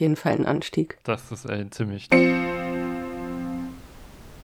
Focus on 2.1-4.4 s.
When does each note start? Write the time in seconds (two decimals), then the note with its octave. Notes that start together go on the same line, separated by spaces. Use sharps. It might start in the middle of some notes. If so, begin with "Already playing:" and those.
2.12 F3 C4 C#7